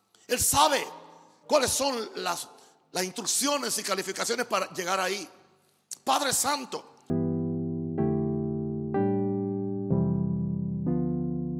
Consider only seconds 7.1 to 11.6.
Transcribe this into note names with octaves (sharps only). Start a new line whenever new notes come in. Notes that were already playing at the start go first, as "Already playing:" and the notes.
Already playing: G2 E3 B3 E4 G4
F2 D3 A3 E4 G4
A2 G3 D4 G4
F2 C3 E3 G3
D2 D3 F3 B3 F4